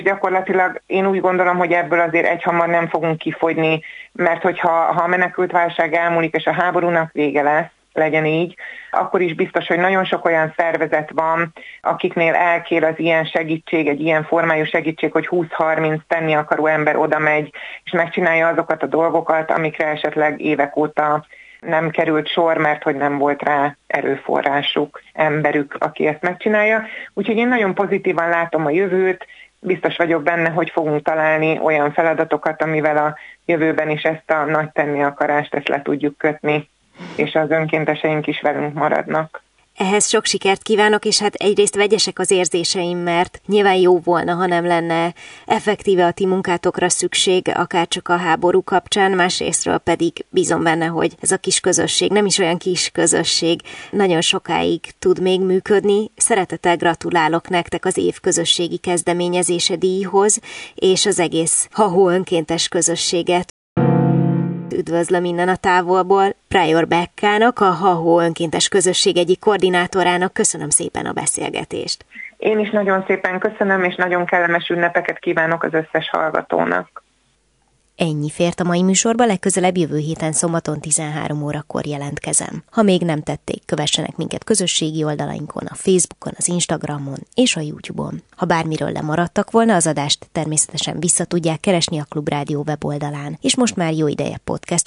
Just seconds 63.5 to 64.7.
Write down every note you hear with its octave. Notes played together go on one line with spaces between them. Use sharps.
C#3 E3 F3 A#3 B3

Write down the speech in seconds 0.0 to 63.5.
gyakorlatilag én úgy gondolom, hogy ebből azért egyhamar nem fogunk kifogyni, mert hogyha ha a menekült válság elmúlik, és a háborúnak vége lesz, legyen így, akkor is biztos, hogy nagyon sok olyan szervezet van, akiknél elkér az ilyen segítség, egy ilyen formájú segítség, hogy 20-30 tenni akaró ember oda megy, és megcsinálja azokat a dolgokat, amikre esetleg évek óta nem került sor, mert hogy nem volt rá erőforrásuk, emberük, aki ezt megcsinálja. Úgyhogy én nagyon pozitívan látom a jövőt, biztos vagyok benne, hogy fogunk találni olyan feladatokat, amivel a jövőben is ezt a nagy tenni akarást ezt le tudjuk kötni, és az önkénteseink is velünk maradnak. Ehhez sok sikert kívánok, és hát egyrészt vegyesek az érzéseim, mert nyilván jó volna, ha nem lenne effektíve a ti munkátokra szükség, akár csak a háború kapcsán, másrésztről pedig bízom benne, hogy ez a kis közösség, nem is olyan kis közösség, nagyon sokáig tud még működni. Szeretettel gratulálok nektek az év közösségi kezdeményezése díjhoz, és az egész Hahó önkéntes közösséget